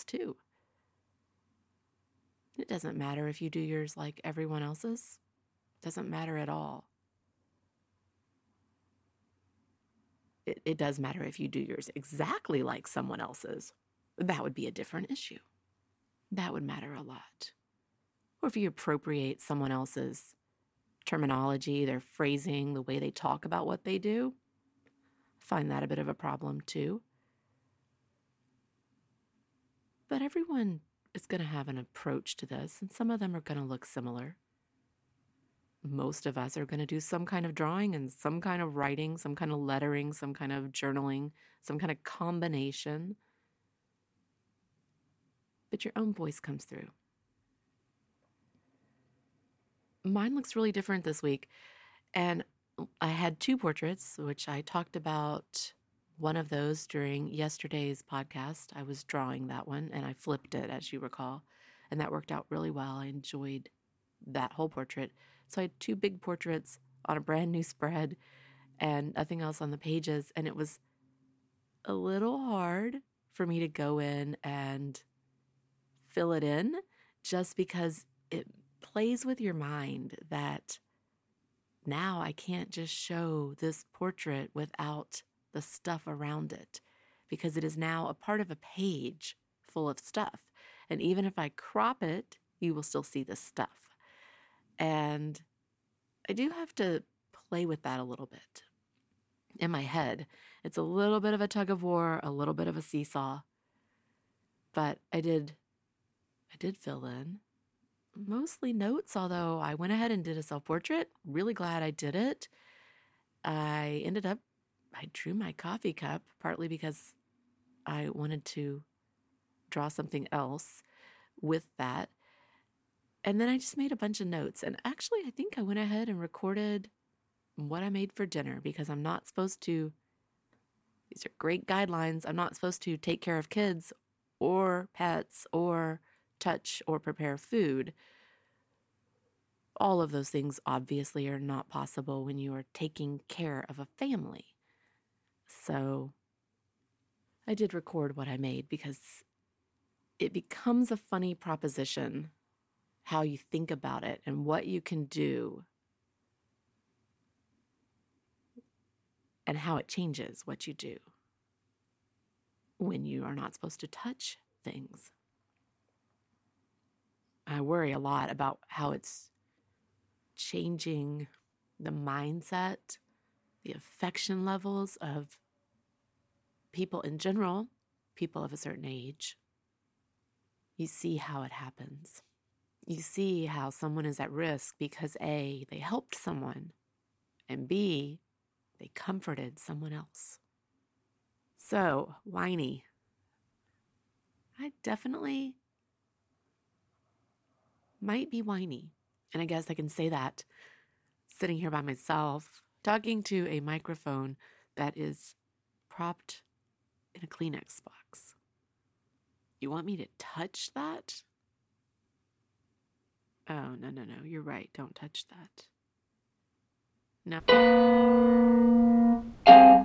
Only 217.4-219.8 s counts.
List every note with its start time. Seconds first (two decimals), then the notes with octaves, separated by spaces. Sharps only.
217.49 A#3 B4
219.47 G3 C4 G#4 F5